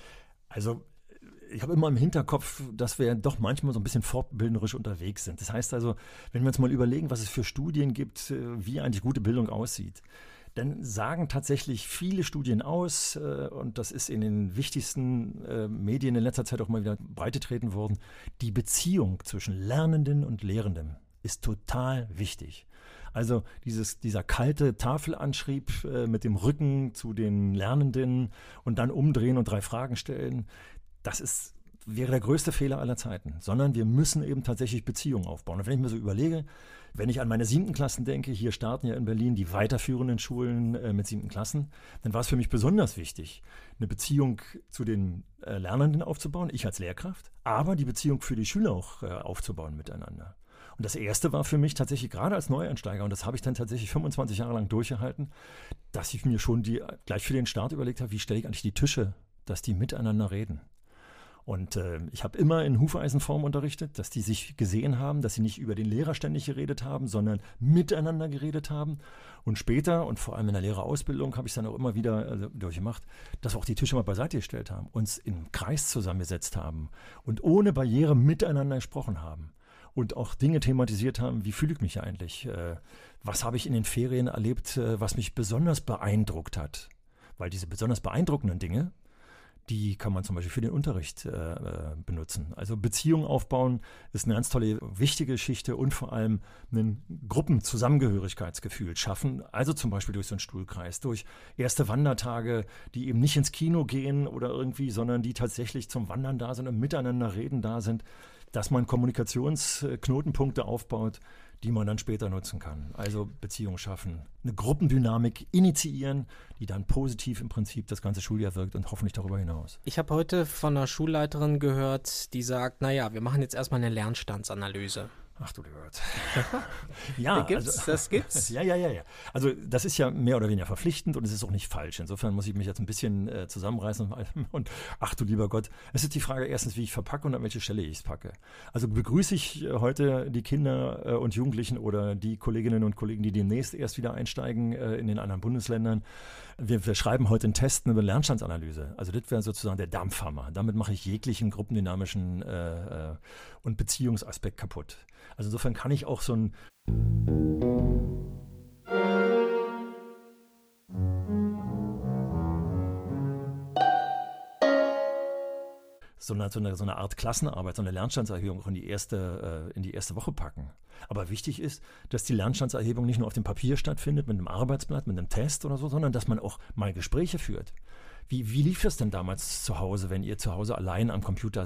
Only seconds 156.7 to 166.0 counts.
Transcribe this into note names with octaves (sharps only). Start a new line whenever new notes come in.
A1
D#2
B2
F#1
F#3 G3 G4 A#4 F5
A#3
F#2
G#3
B1
C2
E2
F#2
C#3
F#5 G5
C#4 F4 D#5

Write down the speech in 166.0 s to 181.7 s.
so, eine, so, eine, so eine Art Klassenarbeit, so eine Lernstandserhebung auch in die erste, äh, in die erste Woche packen. Aber wichtig ist, dass die Lernstandserhebung nicht nur auf dem Papier stattfindet, mit einem Arbeitsblatt, mit einem Test oder so, sondern dass man auch mal Gespräche führt. Wie, wie lief es denn damals zu Hause, wenn ihr zu Hause allein am Computer